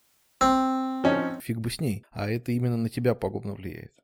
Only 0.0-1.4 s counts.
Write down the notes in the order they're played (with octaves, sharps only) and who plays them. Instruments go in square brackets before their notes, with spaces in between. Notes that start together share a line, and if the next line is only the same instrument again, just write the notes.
[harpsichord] C4
[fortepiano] F3 C#4 D#4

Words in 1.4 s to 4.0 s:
фиг бы с ней, а это именно на тебя пагубно влияет.